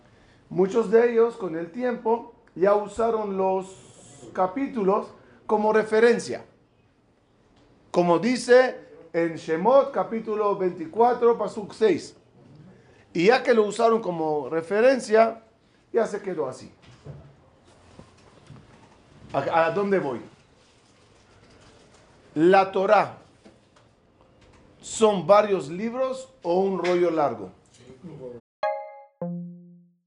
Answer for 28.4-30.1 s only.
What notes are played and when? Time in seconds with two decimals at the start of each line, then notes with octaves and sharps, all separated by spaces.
28.63 C#5 D#5 G#5 C7
29.21 F3